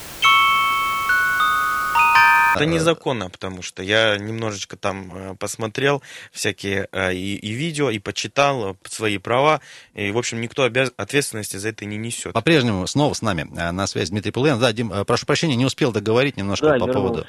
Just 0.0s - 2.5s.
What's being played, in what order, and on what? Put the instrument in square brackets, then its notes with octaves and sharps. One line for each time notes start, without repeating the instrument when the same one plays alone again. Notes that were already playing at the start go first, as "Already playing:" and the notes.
[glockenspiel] C#6 E6 C#7 E7 G7
F#6
D#6
A#5 D#6 D#7
A#5 C6 D#6 G6 A6 D7